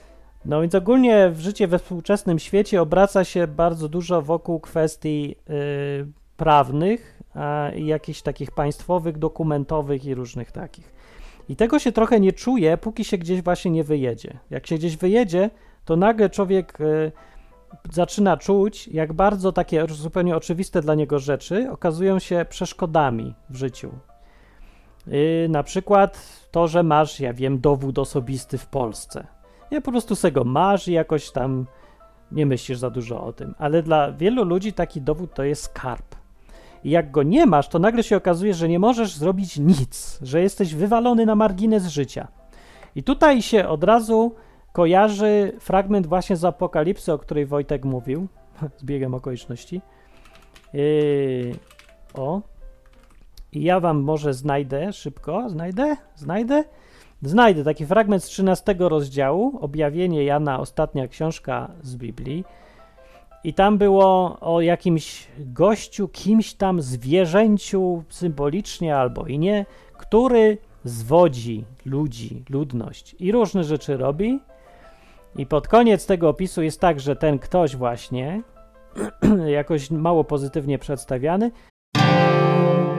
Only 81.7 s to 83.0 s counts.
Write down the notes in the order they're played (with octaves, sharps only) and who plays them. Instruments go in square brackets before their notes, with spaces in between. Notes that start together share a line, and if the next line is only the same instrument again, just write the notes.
[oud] D3 G4 [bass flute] F3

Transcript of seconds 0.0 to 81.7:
No więc ogólnie w życie we współczesnym świecie obraca się bardzo dużo wokół kwestii y, prawnych i jakichś takich państwowych, dokumentowych i różnych takich. I tego się trochę nie czuje, póki się gdzieś właśnie nie wyjedzie. Jak się gdzieś wyjedzie, to nagle człowiek y, zaczyna czuć, jak bardzo takie zupełnie oczywiste dla niego rzeczy okazują się przeszkodami w życiu. Y, na przykład to, że masz, ja wiem, dowód osobisty w Polsce. Nie, po prostu sobie go masz i jakoś tam nie myślisz za dużo o tym. Ale dla wielu ludzi taki dowód to jest skarb. I jak go nie masz, to nagle się okazuje, że nie możesz zrobić nic, że jesteś wywalony na margines życia. I tutaj się od razu kojarzy fragment właśnie z Apokalipsy, o której Wojtek mówił, z biegiem okoliczności. Yy, o. I ja wam może znajdę szybko, znajdę, znajdę, znajdę taki fragment z 13 rozdziału, objawienie Jana, ostatnia książka z Biblii. I tam było o jakimś gościu, kimś tam zwierzęciu symbolicznie albo i nie, który zwodzi ludzi, ludność i różne rzeczy robi. I pod koniec tego opisu jest tak, że ten ktoś właśnie, jakoś mało pozytywnie przedstawiany,